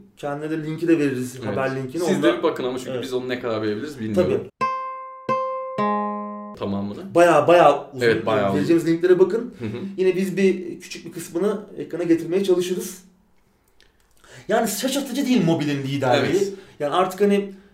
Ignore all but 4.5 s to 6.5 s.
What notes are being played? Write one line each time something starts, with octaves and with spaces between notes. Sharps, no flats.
C5
C5
G#3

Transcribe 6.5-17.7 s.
tamamını. Baya baya uzun. Evet, bayağı uzun. Vereceğimiz linklere bakın. Hı hı. Yine biz bir küçük bir kısmını ekrana getirmeye çalışırız. Yani şaşırtıcı değil mobilin liderliği. Evet. Yani artık hani